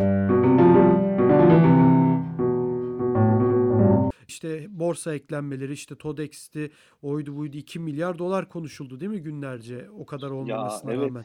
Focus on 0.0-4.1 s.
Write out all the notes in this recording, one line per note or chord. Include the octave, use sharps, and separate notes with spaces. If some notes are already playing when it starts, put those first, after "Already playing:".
Already playing: G2
B2
C3
F3
G3
B2
D3
F3
E3
C3
C3
B2
B2
A2
B2
B2
B2
A2
G2
C3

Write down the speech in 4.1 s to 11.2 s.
işte borsa eklenmeleri işte TODEX'ti oydu buydu 2 milyar dolar konuşuldu değil mi günlerce o kadar Ya olmamasına evet rağmen.